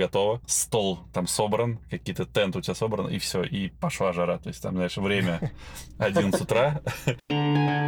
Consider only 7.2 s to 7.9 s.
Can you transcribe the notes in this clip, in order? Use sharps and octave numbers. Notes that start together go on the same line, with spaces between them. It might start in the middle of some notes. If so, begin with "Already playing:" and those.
D3 A#5
G#5
D3